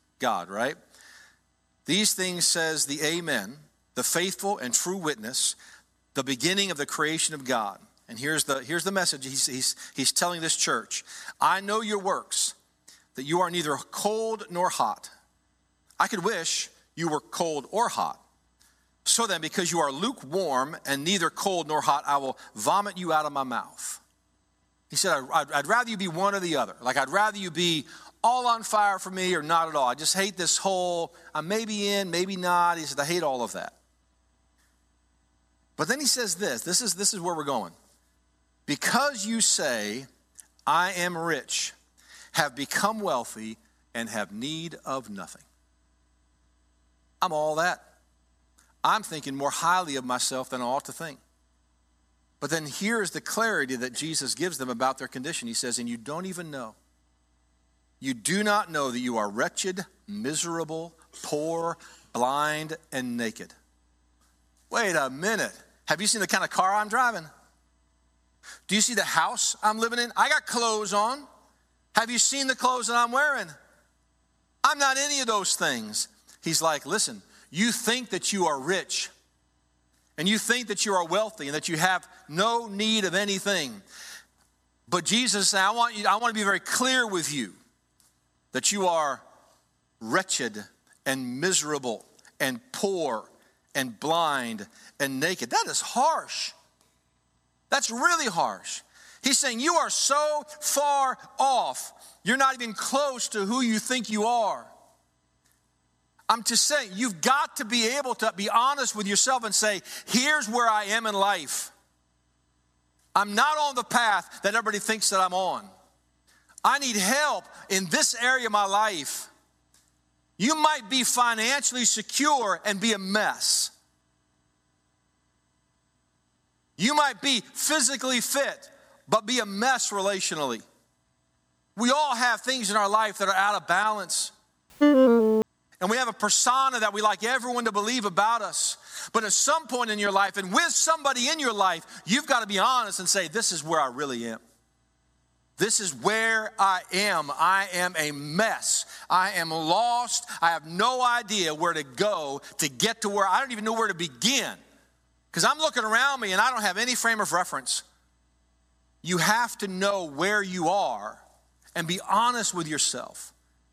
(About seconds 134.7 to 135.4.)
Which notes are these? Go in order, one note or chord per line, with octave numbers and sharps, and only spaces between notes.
D4
C4
A#3
A3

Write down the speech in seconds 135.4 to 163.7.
And we have a persona that we like everyone to believe about us. But at some point in your life, and with somebody in your life, you've got to be honest and say, This is where I really am. This is where I am. I am a mess. I am lost. I have no idea where to go to get to where I don't even know where to begin. Because I'm looking around me and I don't have any frame of reference. You have to know where you are and be honest with yourself